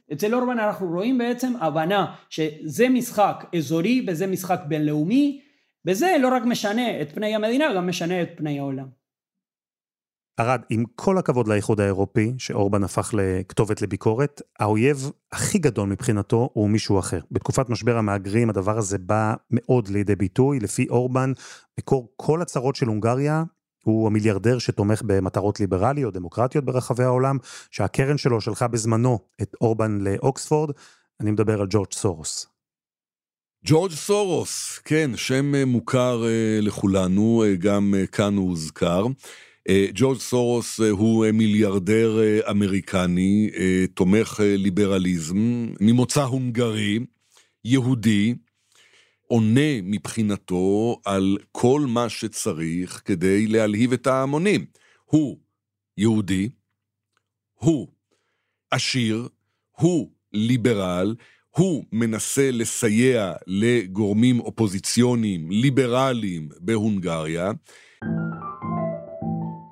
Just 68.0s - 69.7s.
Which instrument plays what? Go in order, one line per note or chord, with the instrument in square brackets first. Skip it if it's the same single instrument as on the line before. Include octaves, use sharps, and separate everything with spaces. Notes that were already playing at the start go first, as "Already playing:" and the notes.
[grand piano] A2 E3 G6
F6
E6
D6
C6
A2 E3 C6
F5
E5
D5
E5
A2 E3 G5
A5